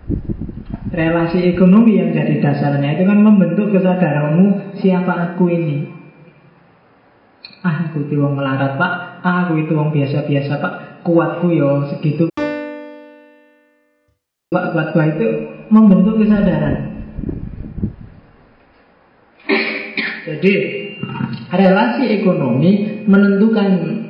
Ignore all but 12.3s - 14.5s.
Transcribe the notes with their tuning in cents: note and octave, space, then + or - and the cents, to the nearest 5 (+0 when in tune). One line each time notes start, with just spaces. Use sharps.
B3 +0 D4 +15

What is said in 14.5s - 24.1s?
pak, kuatku itu membentuk kesadaran. Jadi relasi ekonomi menentukan